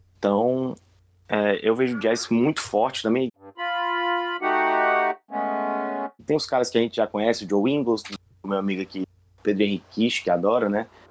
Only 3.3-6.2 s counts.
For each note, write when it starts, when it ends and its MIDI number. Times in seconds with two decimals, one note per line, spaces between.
3.37 3.49 43
3.58 4.37 65
3.58 4.37 83
4.42 5.11 57
4.42 5.11 63
4.42 5.11 66
4.42 5.11 67
4.42 5.11 78
5.31 6.06 56
5.31 6.06 57
5.31 6.06 59
5.31 6.06 61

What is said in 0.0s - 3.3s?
Então, é, eu vejo o Jazz muito forte também.